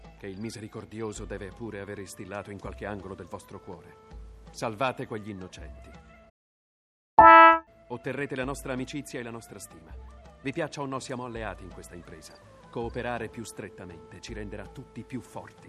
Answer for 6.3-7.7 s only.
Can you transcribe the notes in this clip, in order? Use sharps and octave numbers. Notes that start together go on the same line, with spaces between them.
E4 A5